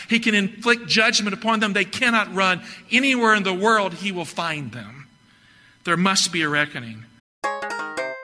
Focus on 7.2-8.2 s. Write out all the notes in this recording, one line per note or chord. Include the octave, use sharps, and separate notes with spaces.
G#3 C#5
G#3
A#4
D#3
C3 C5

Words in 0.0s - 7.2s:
He can inflict judgment upon them. They cannot run. Anywhere in the world, he will find them. There must be a reckoning